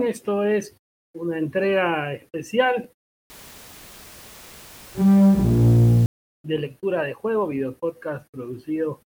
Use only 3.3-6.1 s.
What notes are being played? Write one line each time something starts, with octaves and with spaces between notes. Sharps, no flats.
G3
A#1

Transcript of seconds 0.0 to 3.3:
Esto es una entrega especial